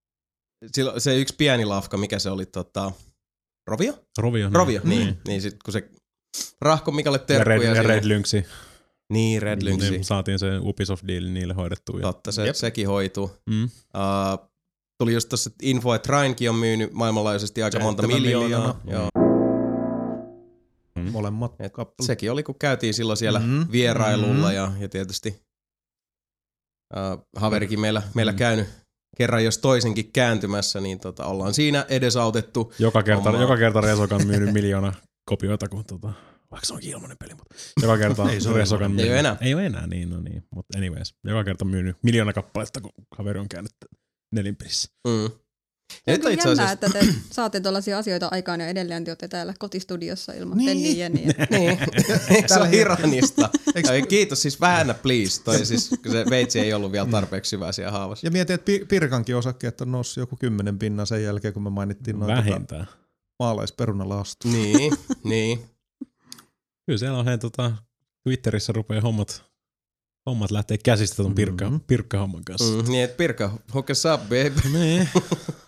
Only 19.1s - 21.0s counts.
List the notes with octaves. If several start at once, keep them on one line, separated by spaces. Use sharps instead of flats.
A#1 A#2 G#3 C4 E4